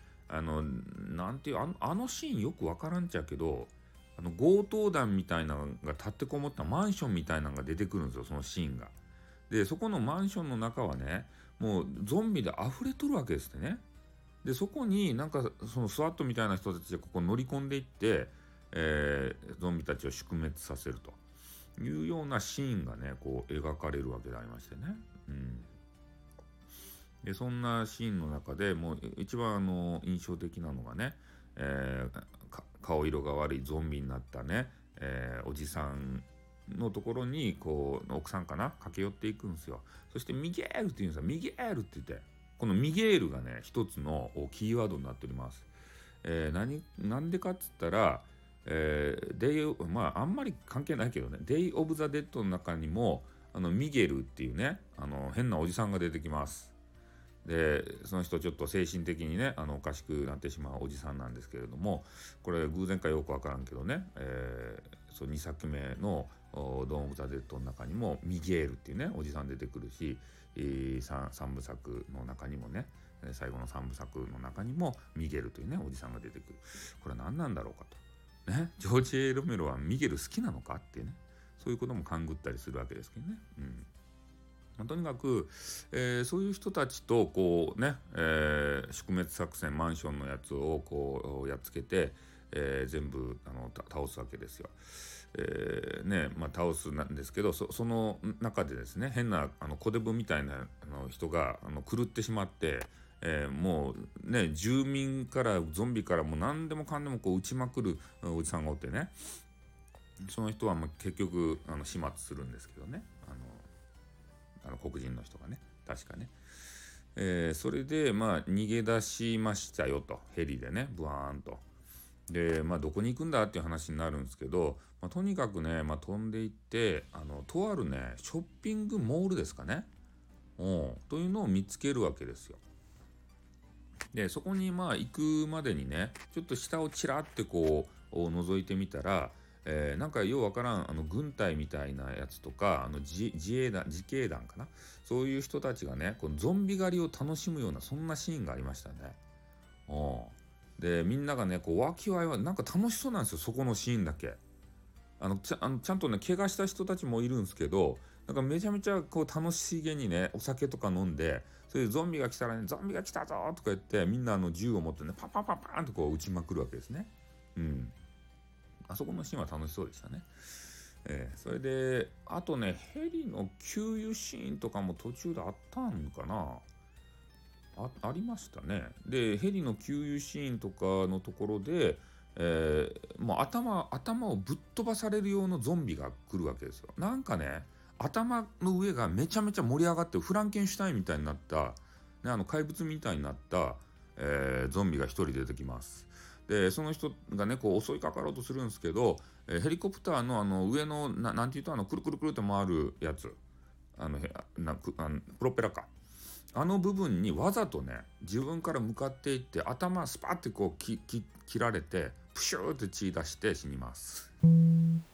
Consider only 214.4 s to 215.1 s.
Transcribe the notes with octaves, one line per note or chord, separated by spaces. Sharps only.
E3